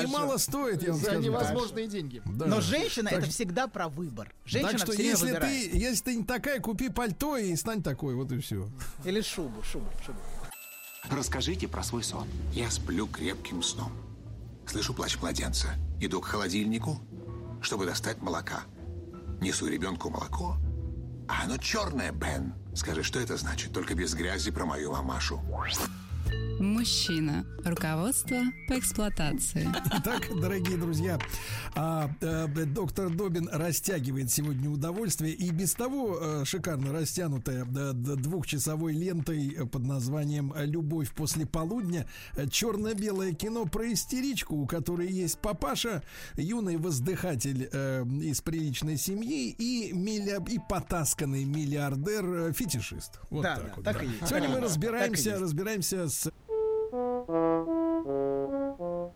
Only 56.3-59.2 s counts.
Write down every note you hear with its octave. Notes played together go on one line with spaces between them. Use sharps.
A4
B3
E3
E4
C#3
C#4
F3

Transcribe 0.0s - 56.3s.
немало стоит, я вам За скажу. невозможные деньги. Но женщина это всегда про выбор. Женщина Так что если выбирает. ты, если ты не такая, купи пальто и стань такой, вот и все. Или шубу, шубу, шубу. Расскажите про свой сон. Я сплю крепким сном. Слышу плач младенца. Иду к холодильнику, чтобы достать молока. Несу ребенку молоко. А оно черное, Бен. Скажи, что это значит? Только без грязи про мою мамашу. Мужчина. Руководство по эксплуатации. Итак, дорогие друзья, а, а, доктор Добин растягивает сегодня удовольствие и без того а, шикарно растянутая да, да, двухчасовой лентой под названием «Любовь после полудня» черно-белое кино про истеричку, у которой есть папаша, юный воздыхатель э, из приличной семьи и, милли... и потасканный миллиардер-фетишист. Вот Да, так да, вот. так да. и есть. Сегодня мы Так разбираемся, разбираемся с